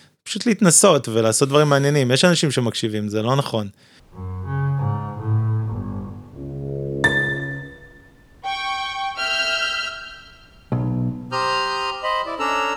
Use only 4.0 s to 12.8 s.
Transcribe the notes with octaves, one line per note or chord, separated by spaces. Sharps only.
F#2
C#3
G#2
A2
G1
C#2
A6
G5 C#6
E5 E6 F6 G6
B1
G4 C5 A#5 D#6 F6 G6
C5 D#5 B5
E4 D5
C#4 D4 A4 A#5 E6